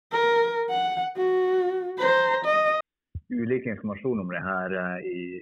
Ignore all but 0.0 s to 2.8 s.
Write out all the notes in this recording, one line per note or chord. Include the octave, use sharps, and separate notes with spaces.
A#4
F#5
F#4
C5 A#5
D#5